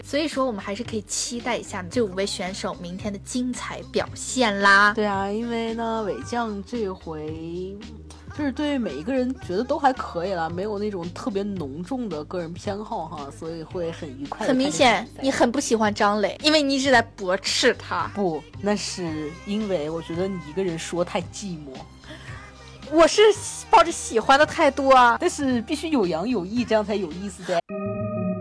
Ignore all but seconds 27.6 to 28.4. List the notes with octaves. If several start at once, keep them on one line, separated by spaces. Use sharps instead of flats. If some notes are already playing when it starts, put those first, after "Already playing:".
G3 D#5
A2
A2
F#3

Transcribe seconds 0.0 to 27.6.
所以说，我们还是可以期待一下这五位选手明天的精彩表现啦。对啊，因为呢，伟将这回就是对每一个人觉得都还可以了，没有那种特别浓重的个人偏好哈，所以会很愉快。很明显，你很不喜欢张磊，因为你一直在驳斥他。不，那是因为我觉得你一个人说太寂寞，我是抱着喜欢的态度啊。但是必须有阳有义，这样才有意思的。